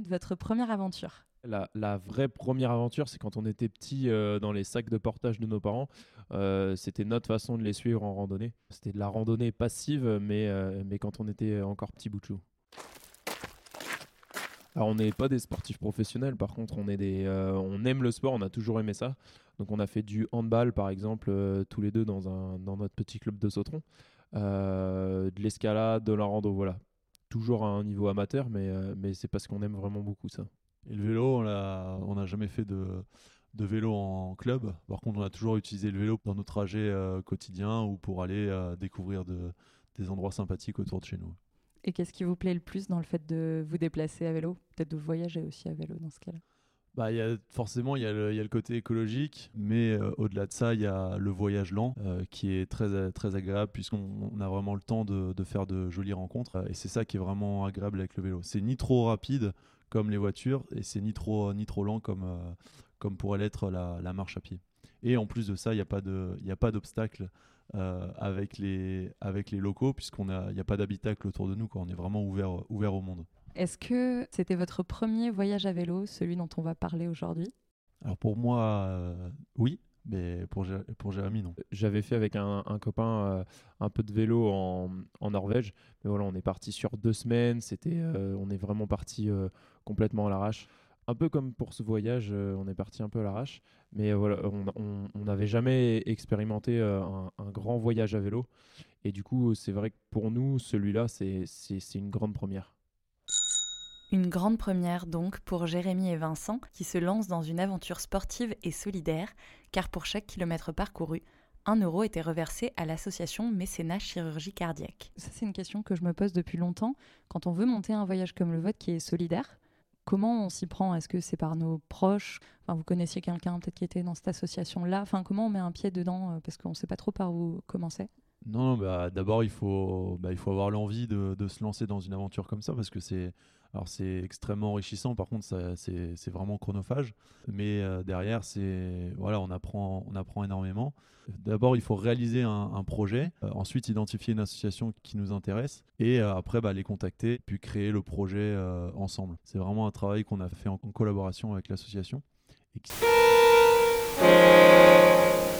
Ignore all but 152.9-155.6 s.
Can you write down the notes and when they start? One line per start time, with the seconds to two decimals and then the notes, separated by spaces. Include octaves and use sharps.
153.03 A#4 B4 A5
154.17 D#3 F3 G#3 C#4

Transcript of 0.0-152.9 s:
de votre première aventure? La, vraie première aventure, c'est quand on était petit euh, dans les sacs de portage de nos parents. Euh, c'était notre façon de les suivre en randonnée. C'était de la randonnée passive, mais, euh, mais quand on était encore petit bout de chou. Alors on n'est pas des sportifs professionnels, par contre on, est des, on aime le sport, on a toujours aimé ça. Donc on a fait du handball par exemple tous les deux dans, un, dans notre petit club de Sautron. de l'escalade, de la rando, voilà. Toujours à un niveau amateur, mais, mais c'est parce qu'on aime vraiment beaucoup ça. Et le vélo, on n'a jamais fait de, de, vélo en club. Par contre, on a toujours utilisé le vélo dans nos trajets euh, quotidiens ou pour aller euh, découvrir de, des endroits sympathiques autour de chez nous. Et qu'est-ce qui vous plaît le plus dans le fait de vous déplacer à vélo Peut-être de voyager aussi à vélo dans ce cas-là? Bah, y a, forcément, il y, y, a le côté écologique, mais euh, au-delà de ça, il y a le voyage lent qui est très, très agréable puisqu'on a vraiment le temps de, de, faire de jolies rencontres. et c'est ça qui est vraiment agréable avec le vélo. C'est ni trop rapide comme les voitures et c'est ni trop, ni trop lent comme, euh, comme pourrait l'être la, la, marche à pied. Et en plus de ça, il n'y a pas d'obstacle euh, avec, les, avec les locaux puisqu'il n'y a, a pas d'habitacle autour de nous. Quoi. On est vraiment ouvert, ouvert au monde. Est-ce que c'était votre premier voyage à vélo, celui dont on va parler aujourd'hui? Alors pour moi, euh, oui. Mais pour, pour Jérémy, non. J'avais fait avec un, copain euh, un peu de vélo en, en, Norvège. Mais voilà, on est parti sur deux semaines. C'était, euh, on est vraiment parti euh, complètement à l'arrache. Un peu comme pour ce voyage, on est parti un peu à l'arrache. Mais voilà, on n'avait jamais expérimenté un, un, grand voyage à vélo. Et du coup, c'est vrai que pour nous, celui-là, c'est une grande première. Une grande première donc pour Jérémy et Vincent qui se lancent dans une aventure sportive et solidaire, car pour chaque kilomètre parcouru, un euro était reversé à l'association Mécénat Chirurgie Cardiaque. Ça c'est une question que je me pose depuis longtemps. Quand on veut monter un voyage comme le vôtre qui est solidaire, comment on s'y prend? Est-ce que c'est par nos proches? Vous connaissiez quelqu'un peut-être qui était dans cette association-là enfin, Comment on met un pied dedans euh, Parce qu'on ne sait pas trop par où commencer? Non, bah, d'abord il faut, bah, il faut avoir l'envie de, se lancer dans une aventure comme ça parce que c'est c'est extrêmement enrichissant, par contre c'est vraiment chronophage, mais euh, derrière voilà on apprend on apprend énormément. D'abord il faut réaliser un, projet, euh, ensuite identifier une association qui nous intéresse et euh, après bah, les contacter puis créer le projet ensemble. C'est vraiment un travail qu'on a fait en collaboration avec l'association et qui